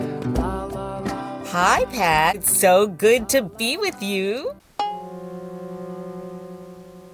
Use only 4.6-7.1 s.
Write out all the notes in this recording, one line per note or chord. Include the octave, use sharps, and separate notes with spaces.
F3 F#3 G#4